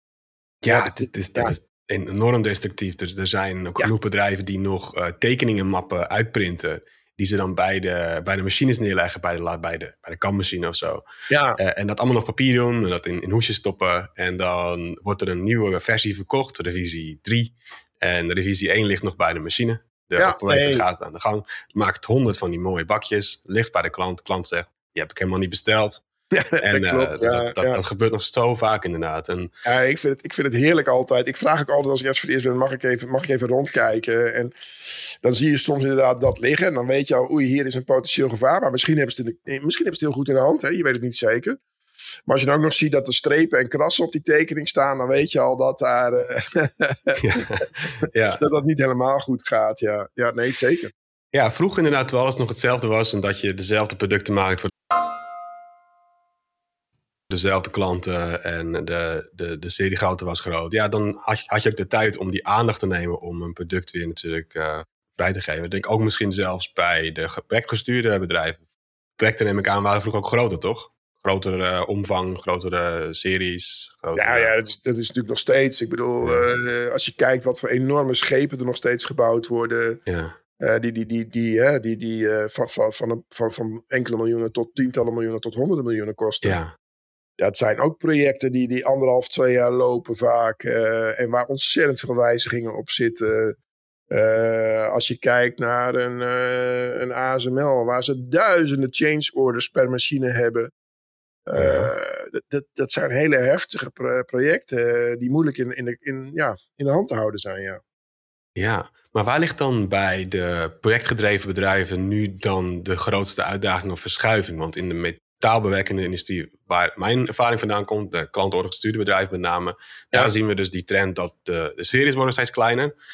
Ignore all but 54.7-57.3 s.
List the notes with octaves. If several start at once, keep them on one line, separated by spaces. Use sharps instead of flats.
F5 C6 D#6 E6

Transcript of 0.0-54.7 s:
Ja, dit is, dat is enorm destructief. Dus er zijn ook genoeg bedrijven die nog uh, tekeningen mappen uitprinten die ze dan bij de, bij de machines neerleggen, bij de, bij de, bij de kammachine of zo. Ja. Uh, en dat allemaal nog papier doen, en dat in, in hoesjes stoppen. En dan wordt er een nieuwe versie verkocht, revisie 3. En revisie 1 ligt nog bij de machine. De ja, operator gaat aan de gang, maakt honderd van die mooie bakjes, ligt bij de klant. De klant zegt, die heb ik helemaal niet besteld. Ja, en dat, klopt, uh, ja, dat, dat, ja. dat, gebeurt nog zo vaak inderdaad. En, ja, ik, vind het, ik vind het heerlijk altijd. Ik vraag ook altijd als ik eerst voor het eerst ben, mag ik even, mag ik even rondkijken? En dan zie je soms inderdaad dat liggen. En dan weet je al, oei, hier is een potentieel gevaar. Maar misschien hebben ze het, misschien hebben ze het heel goed in de hand. Hè? Je weet het niet zeker. Maar als je dan ook nog ziet dat er strepen en krassen op die tekening staan, dan weet je al dat daar ja. ja. dat dat niet helemaal goed gaat. Ja, ja nee, zeker. Ja, vroeger inderdaad, terwijl alles nog hetzelfde was en dat je dezelfde producten maakt voor